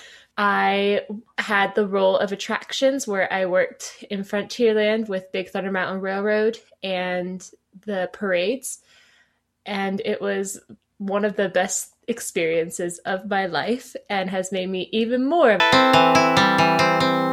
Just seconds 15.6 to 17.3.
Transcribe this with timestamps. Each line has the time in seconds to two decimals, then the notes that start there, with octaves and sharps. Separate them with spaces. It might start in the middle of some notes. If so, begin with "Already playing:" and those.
Already playing: E4 A4 B4
15.72 C4
15.93 E3
16.15 E4
16.37 G3
16.58 E3
16.79 C4
17.00 C4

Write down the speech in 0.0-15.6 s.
I had the role of attractions where I worked in Frontierland with Big Thunder Mountain Railroad and the parades. And it was one of the best experiences of my life and has made me even more of